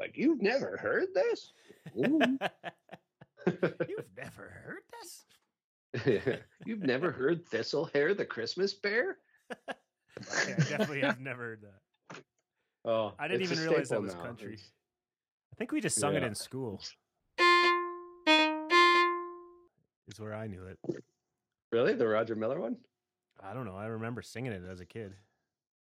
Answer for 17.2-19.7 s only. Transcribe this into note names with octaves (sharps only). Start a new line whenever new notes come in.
F4
D#4
F4